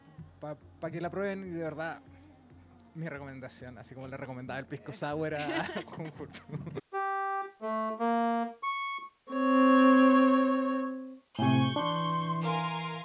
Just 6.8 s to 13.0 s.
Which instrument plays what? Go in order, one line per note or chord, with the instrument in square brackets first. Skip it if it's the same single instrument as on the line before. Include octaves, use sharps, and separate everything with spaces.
[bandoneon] G4
A3
A#3
C#6
[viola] C4 C#5
[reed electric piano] A2 C3 [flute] G#5 [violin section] C#6 G6
[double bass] E3 [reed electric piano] D4 [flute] C6
[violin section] A#4 F5 G#5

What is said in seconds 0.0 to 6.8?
para que la prueben y de verdad mi recomendación, así como le recomendaba el pisco sour a conjunto.